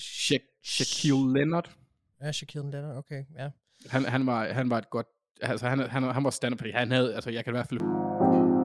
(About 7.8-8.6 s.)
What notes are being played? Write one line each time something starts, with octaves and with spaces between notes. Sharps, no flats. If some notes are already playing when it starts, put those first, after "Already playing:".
Already playing: G#1 G#2 F3
A#1 G#2 F3 C4 G4